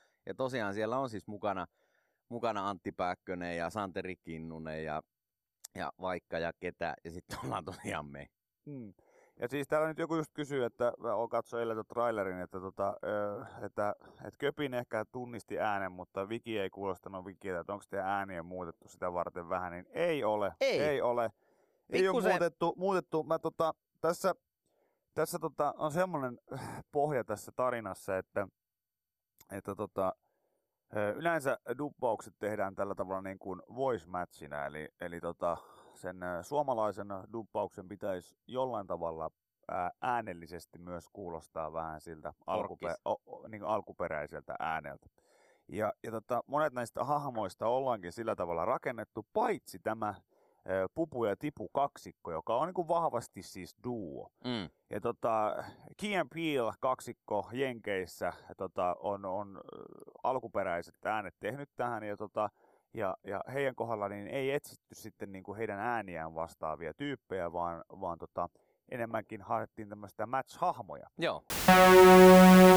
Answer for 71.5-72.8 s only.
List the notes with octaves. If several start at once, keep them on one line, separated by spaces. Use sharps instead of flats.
F#3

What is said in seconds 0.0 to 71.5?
Ja tosiaan siellä on siis mukana, mukana Antti Pääkkönen ja Santeri Kinnunen ja, ja vaikka ja ketä. Ja sitten ollaan tosiaan me. Mm. Ja siis täällä nyt joku just kysyy, että on katsoin eilen tuon trailerin, että, tota, että, että Köpin ehkä tunnisti äänen, mutta Viki ei kuulostanut Vikiltä, että onko teidän ääniä muutettu sitä varten vähän, niin ei ole. Ei. ei ole. Ei ole Pikkusen- muutettu, muutettu. Mä tota, tässä tässä tota, on semmoinen pohja tässä tarinassa, että, että tota, yleensä dubbaukset tehdään tällä tavalla niin kuin voice matchina, eli, eli tota, sen suomalaisen dubbauksen pitäisi jollain tavalla ää, äänellisesti myös kuulostaa vähän siltä alkupe- Orkis. o, o, niin alkuperäiseltä ääneltä. Ja, ja tota, monet näistä hahmoista ollaankin sillä tavalla rakennettu, paitsi tämä Pupu ja Tipu kaksikko, joka on niin kuin vahvasti siis duo. Mm. Ja tota, Key and Peele kaksikko Jenkeissä tota, on, on alkuperäiset äänet tehnyt tähän ja, tota, ja, ja heidän kohdalla niin ei etsitty sitten niin kuin heidän ääniään vastaavia tyyppejä, vaan, vaan tota, enemmänkin haettiin tämmöistä match-hahmoja. Joo.